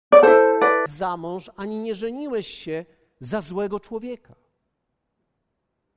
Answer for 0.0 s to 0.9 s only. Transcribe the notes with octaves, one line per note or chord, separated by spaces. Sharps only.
D5
E4 A4 C5
B4 D5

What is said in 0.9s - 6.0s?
za mąż ani nie żeniłeś się za złego człowieka.